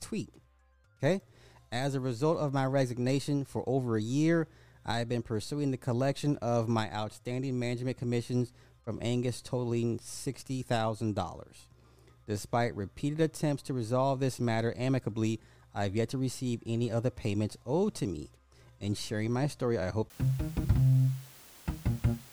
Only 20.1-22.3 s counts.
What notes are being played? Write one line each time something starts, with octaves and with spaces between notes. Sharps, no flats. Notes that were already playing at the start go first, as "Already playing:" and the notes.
C3
D#3
D#3
A#2
C3
D#3
A#2
A#2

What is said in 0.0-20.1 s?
tweet. Okay, as a result of my resignation for over a year, I have been pursuing the collection of my outstanding management commissions from Angus, totaling sixty thousand dollars. Despite repeated attempts to resolve this matter amicably, I have yet to receive any other payments owed to me. In sharing my story, I hope